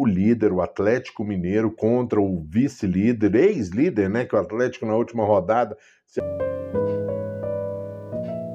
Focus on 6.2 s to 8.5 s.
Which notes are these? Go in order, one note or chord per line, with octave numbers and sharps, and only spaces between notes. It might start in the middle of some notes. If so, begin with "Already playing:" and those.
Already playing: F#2 C#3 E3 D5
C5
G#2 E3 B4
C#5
D5
A#2 F3 D#5
E5